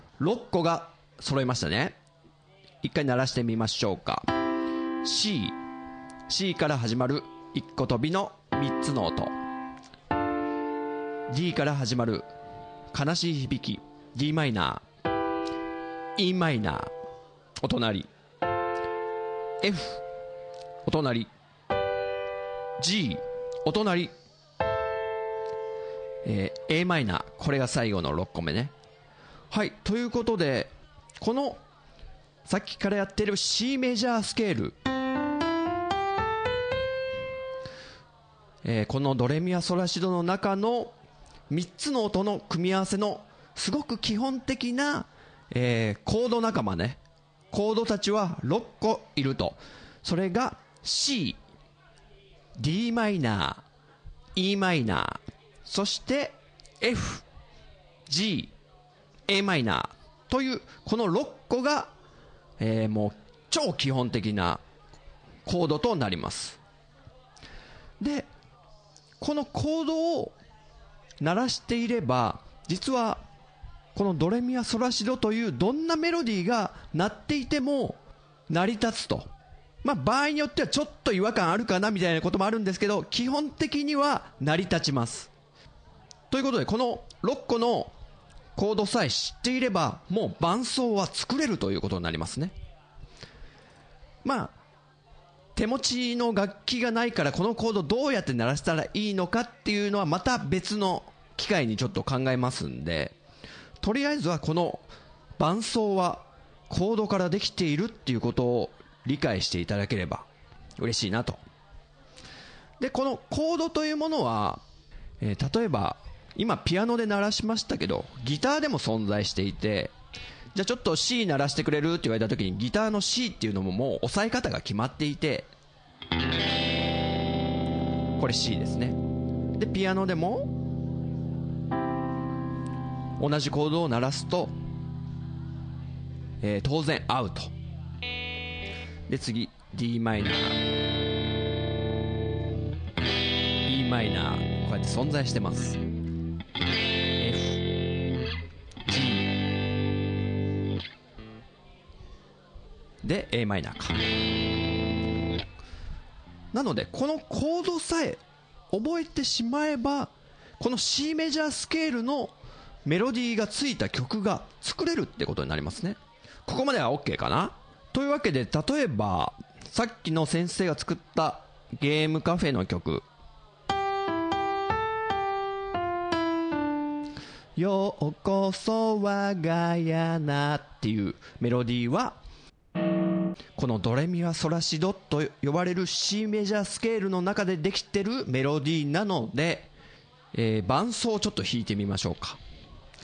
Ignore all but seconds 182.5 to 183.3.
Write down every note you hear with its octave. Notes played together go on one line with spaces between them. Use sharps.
E3 F#3 A3 E4 A4 D#5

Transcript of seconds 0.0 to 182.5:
6個が 揃いましたね。一回鳴らしてみましょうか。C、C から始まる 1個飛びの3つの音。D から始まる 悲しい響き、D マイナー。E マイナー、お隣。F、お隣。G、お隣。えー A マイナー、これが最後の6個目ね。はい、ということで、この、さっきからやってる C メジャースケール。えーこのドレミアソラシドの中の 3つの音の組み合わせの すごく基本的な、えーコード仲間ね。コードたちは6個いると。それが C、D マイナー、E マイナー、そして F、G、A マイナーというこの6個が、えーもう超基本的なコードとなります。で、このコードを鳴らしていれば、実は、このドレミアソラシドというどんなメロディーが鳴っていても成り立つと。まあ場合によってはちょっと違和感あるかなみたいなこともあるんですけど、基本的には成り立ちます。ということで、この6個の コードさえ知っていれば、もう伴奏は作れるということになりますね。まあ、手持ちの楽器がないからこのコードどうやって鳴らしたらいいのかっていうのはまた別の機会にちょっと考えますんで、とりあえずはこの伴奏はコードからできているっていうことを理解していただければ嬉しいなと。で、このコードというものは、えー例えば今ピアノで鳴らしましたけど、ギターでも存在していて、じゃあちょっと C 鳴らしてくれるって言われた時にギターの C っていうのももう押さえ方が決まっていて、これ C ですね。で、ピアノでも、同じコードを鳴らすと、えー当然アウト。で、次、d マイナー。e マイナー。こうやって存在してます。で、a マイナーか。なので、このコードさえ覚えてしまえば、この C メジャースケールの メロディーがついた曲が作れるってことになりますね。ここまでは OK かな？というわけで、例えば、さっきの先生が作ったゲームカフェの曲。ようこそ我が家なっていうメロディーは、